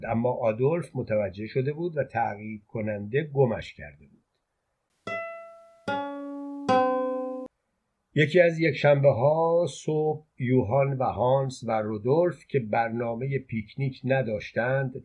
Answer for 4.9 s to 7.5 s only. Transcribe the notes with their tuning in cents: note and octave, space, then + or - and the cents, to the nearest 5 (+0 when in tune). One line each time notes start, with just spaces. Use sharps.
E5 +25
C#4 +35
C4 -35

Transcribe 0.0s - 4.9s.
اما آدولف متوجه شده بود و تعقیب کننده گمش کرده بود.